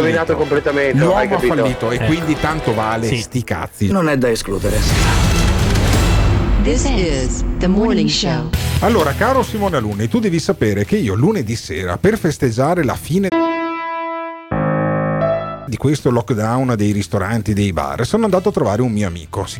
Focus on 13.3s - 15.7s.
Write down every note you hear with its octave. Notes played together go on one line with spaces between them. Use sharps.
E4
G#1
E5